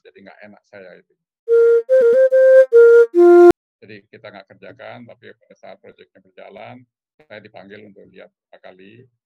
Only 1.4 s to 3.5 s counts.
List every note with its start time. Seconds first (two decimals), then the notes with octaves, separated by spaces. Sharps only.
1.49 A#4
1.90 C5
2.02 A#4
2.14 C5
2.31 C5
2.73 A#4
3.15 F4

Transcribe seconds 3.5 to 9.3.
jadi kita nggak kerjakan, tapi pada saat proyeknya berjalan, saya dipanggil untuk lihat beberapa kali.